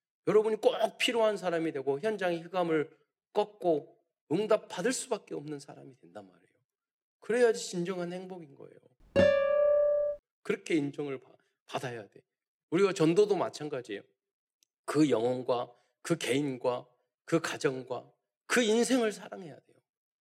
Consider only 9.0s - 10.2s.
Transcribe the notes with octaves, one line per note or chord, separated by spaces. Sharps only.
C#5 D5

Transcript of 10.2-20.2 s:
그렇게 인정을 받아야 돼. 우리가 전도도 마찬가지예요. 그 영혼과 그 개인과 그 가정과 그 인생을 사랑해야 돼요.